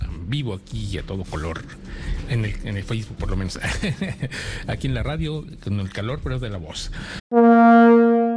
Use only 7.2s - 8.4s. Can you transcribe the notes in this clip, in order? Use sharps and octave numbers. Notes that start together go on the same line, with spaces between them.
A#3